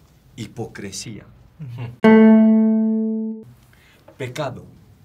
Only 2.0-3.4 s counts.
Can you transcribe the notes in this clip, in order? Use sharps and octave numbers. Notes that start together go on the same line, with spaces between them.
A3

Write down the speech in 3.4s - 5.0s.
pecado.